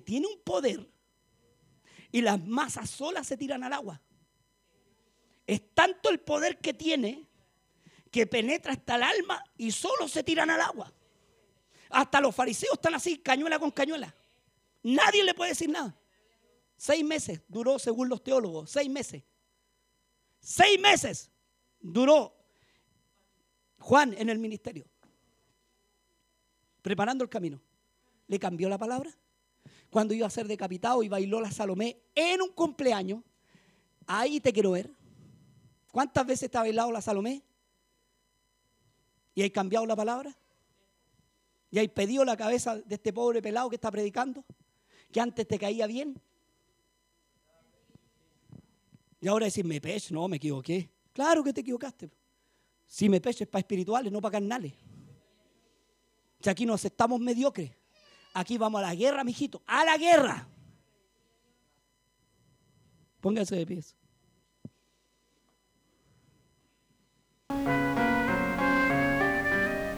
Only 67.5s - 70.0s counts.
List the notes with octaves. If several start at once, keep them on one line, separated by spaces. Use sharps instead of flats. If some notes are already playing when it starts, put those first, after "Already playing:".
Already playing: C#4
C#3 B4
A#3 B4
F#3 C5
C#4 C5
C#3 C#5
G4 D5
D5
G3
D#5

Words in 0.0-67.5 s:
tiene un poder y las masas solas se tiran al agua. Es tanto el poder que tiene que penetra hasta el alma y solo se tiran al agua. Hasta los fariseos están así, cañuela con cañuela. Nadie le puede decir nada. Seis meses duró, según los teólogos, seis meses. Seis meses duró Juan en el ministerio, preparando el camino. ¿Le cambió la palabra? Cuando iba a ser decapitado y bailó la Salomé en un cumpleaños, ahí te quiero ver. ¿Cuántas veces te ha bailado la Salomé? ¿Y hay cambiado la palabra? ¿Y hay pedido la cabeza de este pobre pelado que está predicando? que antes te caía bien. Y ahora decir, me no, me equivoqué. Claro que te equivocaste. Si me peche es para espirituales, no para carnales. Si aquí no aceptamos mediocres. Aquí vamos a la guerra, mijito. ¡A la guerra! Pónganse de pies.